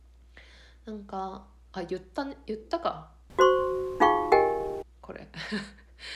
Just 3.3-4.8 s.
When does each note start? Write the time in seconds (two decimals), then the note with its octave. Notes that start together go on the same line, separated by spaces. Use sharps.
3.39 F#4 C5 C6 C#6
4.00 D#4 F4 G#4 F5 G5 C#6
4.32 G4 A#4 D#5 G5 G#5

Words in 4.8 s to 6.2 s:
これ